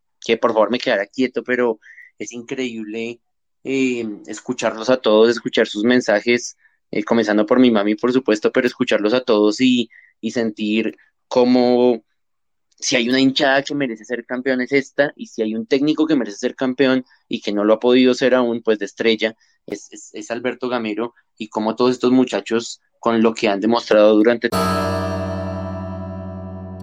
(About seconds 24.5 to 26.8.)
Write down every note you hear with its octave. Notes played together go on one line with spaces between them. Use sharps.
F#2 G3 D4 E4 A#5 D#6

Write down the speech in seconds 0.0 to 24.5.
que por favor me quedara quieto, pero es increíble eh, escucharlos a todos, escuchar sus mensajes, eh, comenzando por mi mami, por supuesto, pero escucharlos a todos y, sentir como si hay una hinchada que merece ser campeón es esta, y si hay un técnico que merece ser campeón y que no lo ha podido ser aún, pues de estrella, es, es, Alberto Gamero, y como todos estos muchachos con lo que han demostrado durante